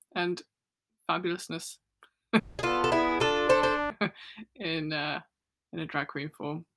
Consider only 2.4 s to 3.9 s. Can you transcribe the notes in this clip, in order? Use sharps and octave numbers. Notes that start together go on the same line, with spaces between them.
G#4
B3 F4 A4
A4
E4 G#4
D4 F4 A4
A4 C5
A4 C5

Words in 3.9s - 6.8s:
in uh, in a drag queen form.